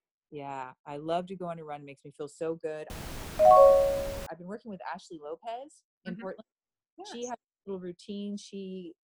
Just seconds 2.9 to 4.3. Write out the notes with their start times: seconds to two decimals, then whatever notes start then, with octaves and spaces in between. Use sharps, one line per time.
3.39 D#5
3.45 F#5
3.51 C#6
3.57 C#5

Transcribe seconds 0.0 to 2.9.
Yeah, I love to go on a run. It makes me feel so good.